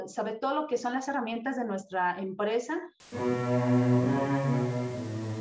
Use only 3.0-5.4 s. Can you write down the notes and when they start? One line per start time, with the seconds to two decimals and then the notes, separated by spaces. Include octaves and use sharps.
3.13 B2
4.04 C#3
4.48 B2
4.93 A2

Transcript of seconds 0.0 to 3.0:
saber todo lo que son las herramientas de nuestra empresa,